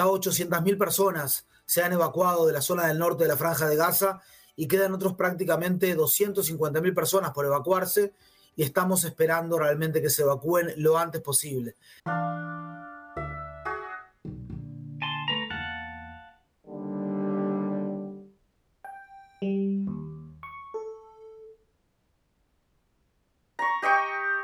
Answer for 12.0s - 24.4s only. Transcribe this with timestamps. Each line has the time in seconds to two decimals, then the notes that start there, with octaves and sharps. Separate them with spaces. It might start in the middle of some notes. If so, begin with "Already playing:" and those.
12.06 E3 D4 F5 C6
13.17 D2 E5
13.65 F#4 G#4
14.25 B1 A#2
14.50 A#2 D3
15.02 G#5 A5 C6
15.28 A3 B4 A#5
15.50 E2 A#3 F5 F#5 A5
16.67 D#2 D3 G3
18.84 G5
19.42 G3
19.87 D#2
20.43 C#6
20.74 A4
23.59 A#5 C#6
23.82 G4 D#5 G5 C#6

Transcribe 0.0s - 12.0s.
800.000 personas se han evacuado de la zona del norte de la franja de Gaza y quedan otros prácticamente 250.000 personas por evacuarse y estamos esperando realmente que se evacúen lo antes posible.